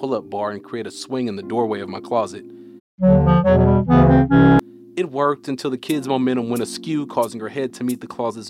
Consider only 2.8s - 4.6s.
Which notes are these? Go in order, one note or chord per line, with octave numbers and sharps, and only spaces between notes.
D#2 D3 F#3
F3
E2 B2 F#3
F#3
G3
D2 C#3 E3 B3
C4
C2 C3 E3 C#4